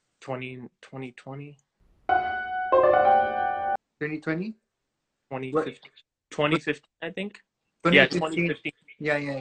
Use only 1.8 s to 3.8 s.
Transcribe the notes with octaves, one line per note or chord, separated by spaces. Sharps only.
F#5
C5
D5
F#5
G5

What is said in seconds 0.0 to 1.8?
20 2020